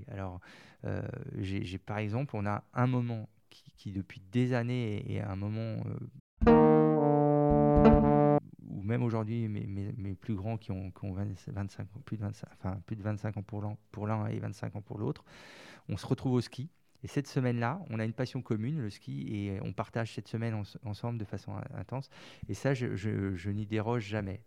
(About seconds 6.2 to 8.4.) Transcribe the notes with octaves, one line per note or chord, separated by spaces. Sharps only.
A3
D#3 A#3
D3
A3
G#3
A3
G#3
D3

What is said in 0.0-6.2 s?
Alors, euh, j'ai par exemple, on a un moment qui, depuis des années est un moment euh,